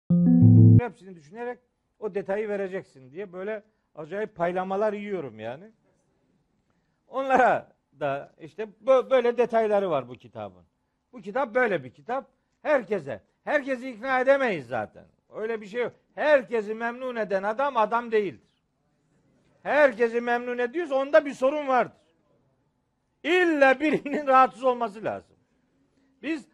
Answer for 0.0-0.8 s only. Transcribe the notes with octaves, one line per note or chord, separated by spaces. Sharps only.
F3
B3
A2
A2